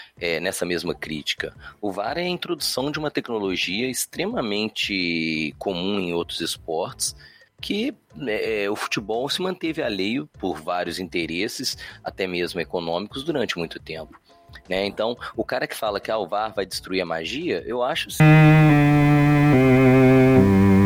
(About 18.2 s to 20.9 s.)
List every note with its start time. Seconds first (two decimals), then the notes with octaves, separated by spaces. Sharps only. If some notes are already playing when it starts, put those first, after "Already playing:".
Already playing: D#3
18.69 D3
19.52 C3
20.36 G2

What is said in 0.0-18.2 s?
é, nessa mesma crítica. O VAR é a introdução de uma tecnologia extremamente comum em outros esportes, que é, o futebol se manteve alheio por vários interesses, até mesmo econômicos, durante muito tempo. Né? Então, o cara que fala que ah, o VAR vai destruir a magia, eu acho,